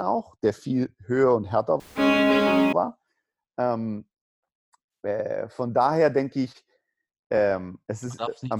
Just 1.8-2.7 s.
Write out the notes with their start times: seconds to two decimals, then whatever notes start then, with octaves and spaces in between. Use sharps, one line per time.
1.97 G#3 C#4
2.13 G#3
2.30 G#3 C#4
2.46 F#3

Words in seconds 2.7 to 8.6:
war. Ähm, äh, von daher denke ich, ähm, es ist, man darf es nicht